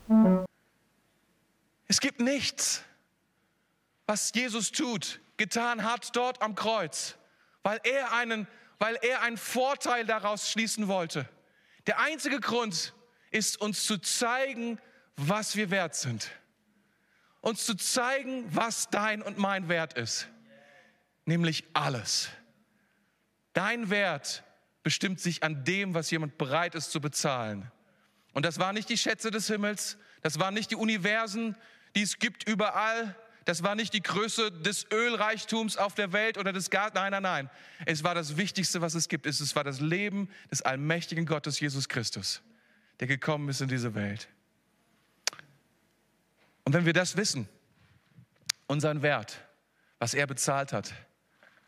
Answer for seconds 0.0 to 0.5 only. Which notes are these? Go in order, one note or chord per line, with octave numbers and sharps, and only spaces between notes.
A3
F#3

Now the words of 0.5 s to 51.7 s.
Es gibt nichts, was Jesus tut, getan hat dort am Kreuz, weil er einen, weil er einen Vorteil daraus schließen wollte. Der einzige Grund ist uns zu zeigen, was wir wert sind uns zu zeigen, was dein und mein Wert ist. Nämlich alles. Dein Wert bestimmt sich an dem, was jemand bereit ist zu bezahlen. Und das waren nicht die Schätze des Himmels, das waren nicht die Universen, die es gibt überall, das war nicht die Größe des Ölreichtums auf der Welt oder des Gartens. Nein, nein, nein. Es war das Wichtigste, was es gibt. Es war das Leben des allmächtigen Gottes Jesus Christus, der gekommen ist in diese Welt. Und wenn wir das wissen, unseren Wert, was er bezahlt hat,